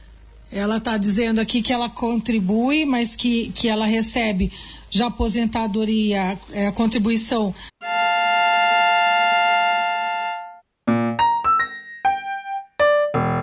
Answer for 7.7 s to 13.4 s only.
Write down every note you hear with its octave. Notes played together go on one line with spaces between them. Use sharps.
F5 A5
A#2
A#5
E6
A#6
G5
D5
E1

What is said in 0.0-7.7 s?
Ela está dizendo aqui que ela contribui, mas que, que ela recebe já aposentadoria, é, a contribuição